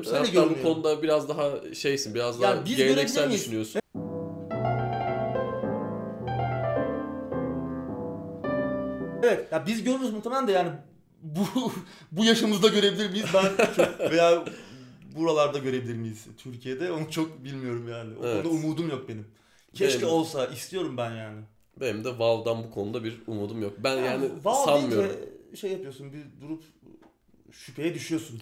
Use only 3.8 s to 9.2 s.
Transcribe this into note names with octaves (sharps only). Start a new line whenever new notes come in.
A1 G2 E3
B1 B2 A3 E5
F5
G5
G5
F5
C2 B2 A3 E5
C5
C5
A1 A2 E3 G3 C5
E1 E2 B2
G5
F5
E5
D5
F2 D3 A3 C5
E2 C3 E3 C5
A1 G2 E3
D2 C3 G3 D5
E3 G3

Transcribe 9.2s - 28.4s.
Evet. Ya biz görürüz muhtemelen de yani bu bu yaşımızda görebilir miyiz? Ben çok, veya buralarda görebilir miyiz Türkiye'de? Onu çok bilmiyorum yani. O Evet. konuda umudum yok benim. Keşke Benim- olsa istiyorum ben yani. Benim de Valve'dan bu konuda bir umudum yok. Ben yani Valve sanmıyorum. deyince şey yapıyorsun bir durup şüpheye düşüyorsun.